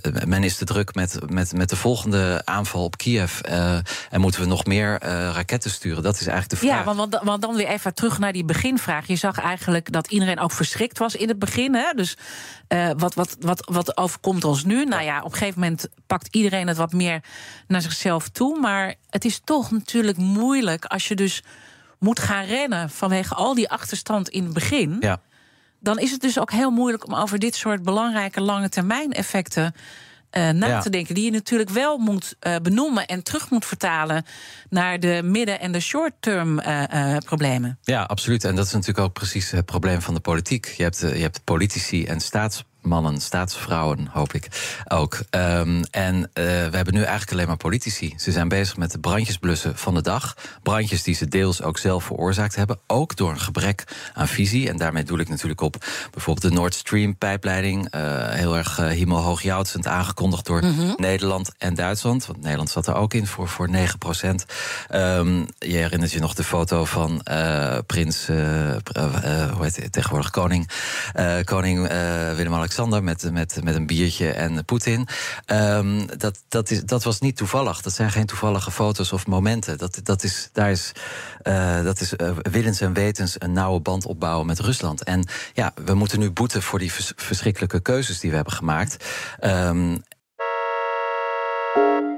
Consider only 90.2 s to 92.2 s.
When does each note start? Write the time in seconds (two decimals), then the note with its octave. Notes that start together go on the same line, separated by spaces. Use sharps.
90.40 A#4 C#5 E5
91.75 D4 G#4 F5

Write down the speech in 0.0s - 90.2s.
men is te druk met, met, met de volgende aanval op Kiev. Uh, en moeten we nog meer uh, raketten sturen? Dat is eigenlijk de vraag. Ja, want, want dan weer even terug naar die beginvraag. Je zag eigenlijk dat iedereen ook verschrikt was in het begin. Hè? Dus uh, wat, wat, wat, wat overkomt ons nu? Nou ja, op een gegeven moment pakt iedereen het wat meer naar zichzelf toe. Maar het is toch natuurlijk moeilijk als je dus moet gaan rennen vanwege al die achterstand in het begin. Ja. Dan is het dus ook heel moeilijk om over dit soort belangrijke lange termijn effecten uh, na ja. te denken. Die je natuurlijk wel moet uh, benoemen en terug moet vertalen naar de midden- en de short-term uh, problemen. Ja, absoluut. En dat is natuurlijk ook precies het probleem van de politiek. Je hebt, je hebt politici en staats mannen, staatsvrouwen, hoop ik ook. Um, en uh, we hebben nu eigenlijk alleen maar politici. Ze zijn bezig met de brandjes blussen van de dag. Brandjes die ze deels ook zelf veroorzaakt hebben. Ook door een gebrek aan visie. En daarmee doe ik natuurlijk op bijvoorbeeld de Nord Stream pijpleiding. Uh, heel erg uh, hemelhoogjoutsend aangekondigd door mm -hmm. Nederland en Duitsland. Want Nederland zat er ook in voor, voor 9 procent. Um, je herinnert je nog de foto van prins, hoe heet het tegenwoordig, koning, koning Willem-Alexander Alexander met, met, met een biertje en Poetin. Um, dat, dat, is, dat was niet toevallig. Dat zijn geen toevallige foto's of momenten. Dat, dat is, daar is, uh, dat is uh, willens en wetens een nauwe band opbouwen met Rusland. En ja, we moeten nu boeten voor die vers verschrikkelijke keuzes die we hebben gemaakt. Um,